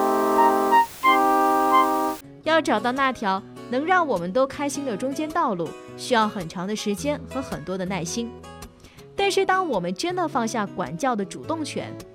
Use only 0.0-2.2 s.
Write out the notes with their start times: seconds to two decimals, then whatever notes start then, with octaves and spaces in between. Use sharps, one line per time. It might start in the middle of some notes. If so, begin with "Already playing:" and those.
Already playing: A3 C4 D#4 G4
0.37 A#5
0.71 A#5
1.04 C4 D#4 G4 C6
1.71 C6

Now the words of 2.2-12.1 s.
要找到那条能让我们都开心的中间道路。需要很长的时间和很多的耐心，但是，当我们真的放下管教的主动权，